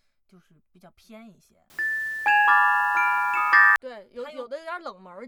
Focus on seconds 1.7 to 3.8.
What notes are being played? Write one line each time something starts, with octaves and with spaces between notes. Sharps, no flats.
A6
G#5 G#6 E7 F7
B5 D6 F6 G#6 A6
B5 F6 D7
D#6 C#7 E7
D6 G6 A6 A#6 C7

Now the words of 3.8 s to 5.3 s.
对，有它有有的有点冷门